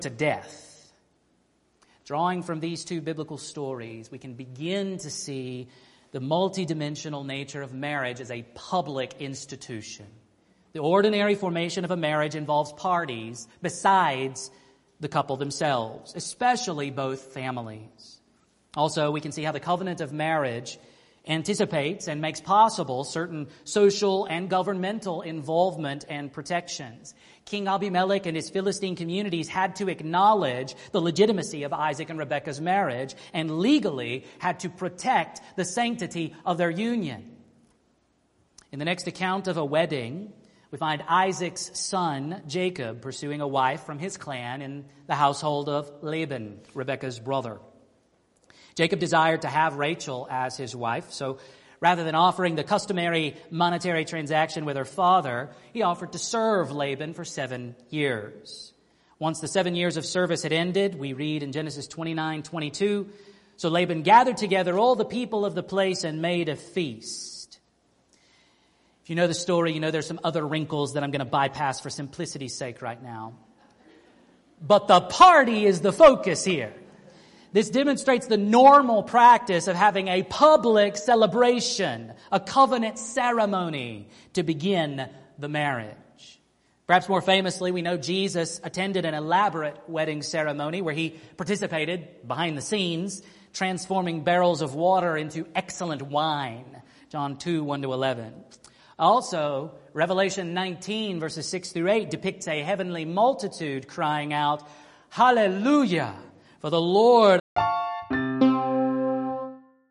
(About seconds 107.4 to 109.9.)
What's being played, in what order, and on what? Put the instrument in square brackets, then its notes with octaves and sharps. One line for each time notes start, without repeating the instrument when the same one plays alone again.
[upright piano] F5 A5 C#6
C3 A6
[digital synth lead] C4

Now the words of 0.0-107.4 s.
to death. Drawing from these two biblical stories, we can begin to see the multidimensional nature of marriage as a public institution. The ordinary formation of a marriage involves parties besides the couple themselves, especially both families. Also, we can see how the covenant of marriage anticipates and makes possible certain social and governmental involvement and protections. King Abimelech and his Philistine communities had to acknowledge the legitimacy of Isaac and Rebekah's marriage and legally had to protect the sanctity of their union. In the next account of a wedding, we find Isaac's son, Jacob, pursuing a wife from his clan in the household of Laban, Rebekah's brother. Jacob desired to have Rachel as his wife, so rather than offering the customary monetary transaction with her father, he offered to serve Laban for seven years. Once the seven years of service had ended, we read in Genesis 29, 22, so Laban gathered together all the people of the place and made a feast. If you know the story, you know there's some other wrinkles that I'm going to bypass for simplicity's sake right now. But the party is the focus here. This demonstrates the normal practice of having a public celebration, a covenant ceremony to begin the marriage. Perhaps more famously, we know Jesus attended an elaborate wedding ceremony where he participated behind the scenes, transforming barrels of water into excellent wine. John 2, 1 to 11. Also, Revelation 19 verses 6 through 8 depicts a heavenly multitude crying out, Hallelujah! For the Lord